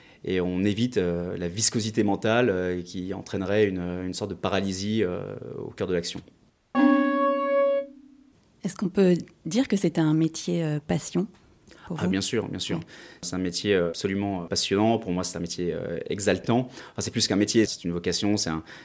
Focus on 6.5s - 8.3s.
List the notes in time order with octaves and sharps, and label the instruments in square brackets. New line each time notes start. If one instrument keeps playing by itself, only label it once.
[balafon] B3 C4 D4 [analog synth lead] C#5